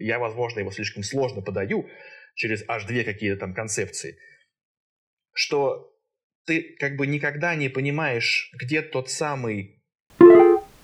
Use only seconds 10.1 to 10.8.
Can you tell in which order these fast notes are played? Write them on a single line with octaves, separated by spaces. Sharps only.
F4 A4 E5 G#4 G5